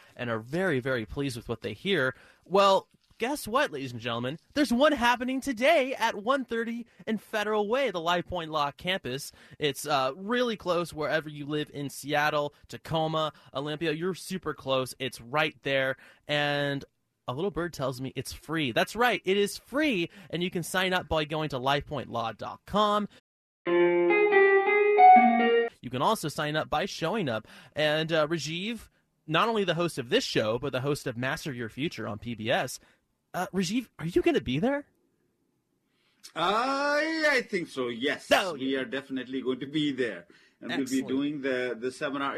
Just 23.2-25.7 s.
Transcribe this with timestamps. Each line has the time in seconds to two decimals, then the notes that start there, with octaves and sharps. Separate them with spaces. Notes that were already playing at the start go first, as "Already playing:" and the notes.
23.67 F3
24.10 G#4
24.32 G4
24.67 G#4
24.98 F#5
25.16 A#3
25.39 A#4